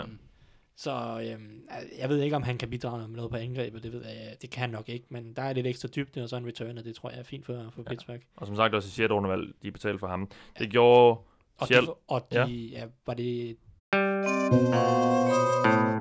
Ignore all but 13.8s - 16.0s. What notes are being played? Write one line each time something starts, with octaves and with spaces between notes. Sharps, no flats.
G3
C4 D5 D#5
B2 C5
A#2 F5 F#5 C#6
C#5 B5 D#6
A2